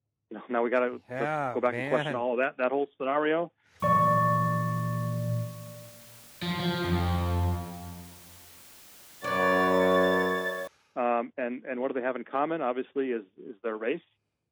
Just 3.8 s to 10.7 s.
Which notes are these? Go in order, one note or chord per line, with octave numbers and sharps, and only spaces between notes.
A#2 E3 F3 D5 C#6
F3
F3
F2
F#2 B4 C#5 D5 A6